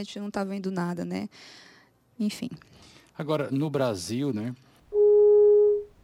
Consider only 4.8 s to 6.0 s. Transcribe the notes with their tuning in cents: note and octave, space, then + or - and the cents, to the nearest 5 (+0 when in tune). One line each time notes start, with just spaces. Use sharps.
G#4 +0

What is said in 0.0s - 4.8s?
A gente não está vendo nada, né? Enfim. Agora, no Brasil, né?